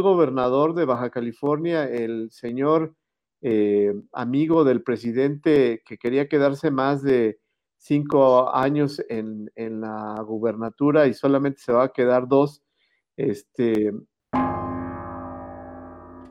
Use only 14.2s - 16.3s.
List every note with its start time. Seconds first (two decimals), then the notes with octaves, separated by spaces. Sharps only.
14.33 G#1 F2 G#5 C6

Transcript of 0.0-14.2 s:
gobernador de Baja California, el señor eh, amigo del presidente que quería quedarse más de cinco años en, la gubernatura y solamente se va a quedar dos, este,